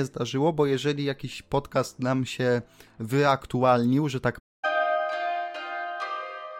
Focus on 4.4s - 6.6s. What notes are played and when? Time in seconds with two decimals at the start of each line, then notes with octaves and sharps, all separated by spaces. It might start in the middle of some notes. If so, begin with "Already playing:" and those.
4.64 F4 D#5 G5
5.09 F4 D#5 G5
5.54 F4 D#5 G5
6.00 G4 C5 D#5